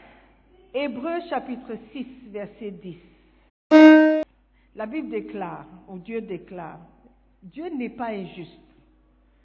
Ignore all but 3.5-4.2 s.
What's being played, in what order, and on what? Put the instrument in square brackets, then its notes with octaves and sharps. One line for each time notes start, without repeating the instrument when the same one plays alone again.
[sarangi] D#4